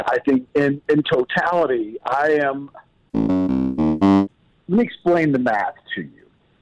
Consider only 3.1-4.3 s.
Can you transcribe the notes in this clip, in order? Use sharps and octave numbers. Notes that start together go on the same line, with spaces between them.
A1
F#2
C2
D#2
G2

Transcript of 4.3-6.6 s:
Let me explain the math to you.